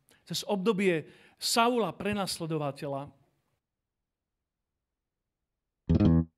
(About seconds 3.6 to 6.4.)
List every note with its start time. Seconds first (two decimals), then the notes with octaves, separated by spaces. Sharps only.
5.89 E2
5.95 A2
6.00 G#2
6.05 E2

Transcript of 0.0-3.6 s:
cez obdobie Saula, prenasledovateľa,